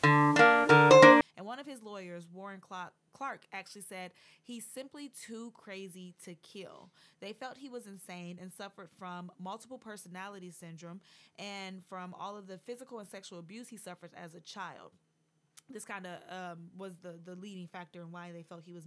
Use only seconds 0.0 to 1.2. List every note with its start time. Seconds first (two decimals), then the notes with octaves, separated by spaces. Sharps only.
0.03 D3
0.36 A#3 D4
0.69 D3 A#4
0.91 C5
1.02 A#3 D4